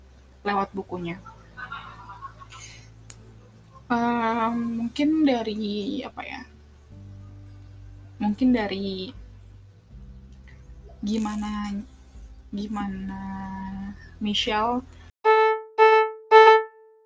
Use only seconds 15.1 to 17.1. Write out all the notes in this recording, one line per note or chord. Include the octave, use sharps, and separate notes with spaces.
A4
A4
A4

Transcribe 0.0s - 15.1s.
lewat bukunya. Uh, mungkin dari apa ya? Mungkin dari gimana gimana Michelle